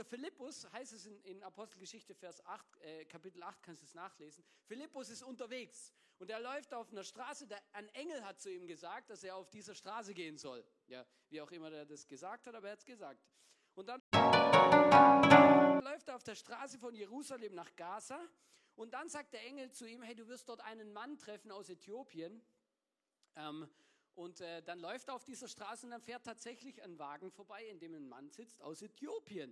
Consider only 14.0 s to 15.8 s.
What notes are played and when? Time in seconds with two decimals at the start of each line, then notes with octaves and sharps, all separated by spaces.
14.13 B2 A#3 C#4 C#5 E5
14.33 B4 D5
14.52 C#3 F#3 B3 A#4 C#5
14.72 D4
14.91 C#3 G3 B3 C#4
15.23 E4
15.30 B2 F#3 C#4 D4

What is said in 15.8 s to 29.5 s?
läuft er auf der Straße von Jerusalem nach Gaza. Und dann sagt der Engel zu ihm, hey, du wirst dort einen Mann treffen aus Äthiopien. Ähm, und äh, dann läuft er auf dieser Straße und dann fährt tatsächlich ein Wagen vorbei, in dem ein Mann sitzt aus Äthiopien.